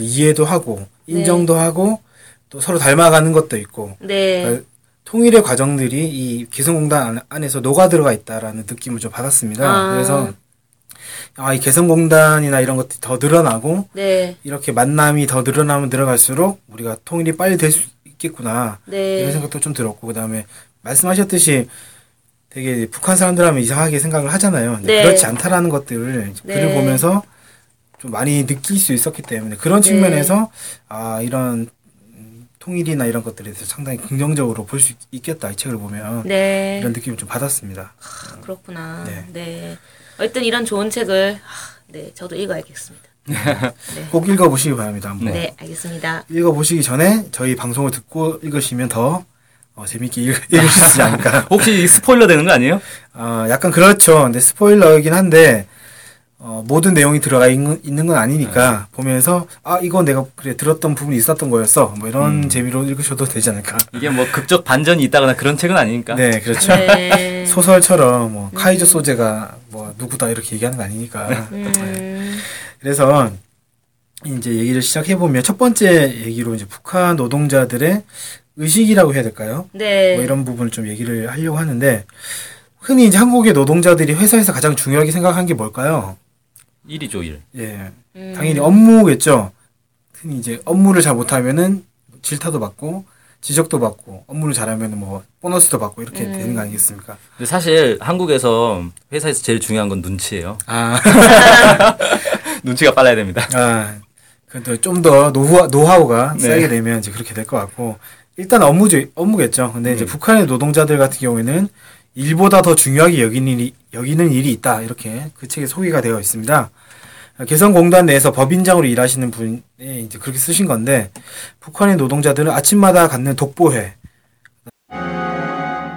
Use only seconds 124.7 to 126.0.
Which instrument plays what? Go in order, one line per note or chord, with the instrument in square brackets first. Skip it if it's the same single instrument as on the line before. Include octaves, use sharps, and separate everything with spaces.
[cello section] D#2 F3 C#4 [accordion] C4 G#4 F#5